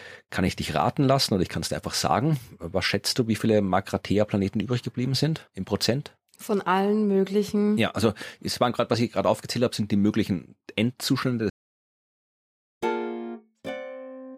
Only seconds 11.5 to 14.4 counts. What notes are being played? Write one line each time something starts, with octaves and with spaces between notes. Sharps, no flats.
A#3 F4 G#4 D5 F#5 A5
C4 D5 F#5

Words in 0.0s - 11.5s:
kann ich dich raten lassen oder ich kann es dir einfach sagen. Was schätzt du, wie viele Magrathea-Planeten übrig geblieben sind im Prozent? Von allen möglichen. Ja, also es waren gerade, was ich gerade aufgezählt habe, sind die möglichen Endzustände der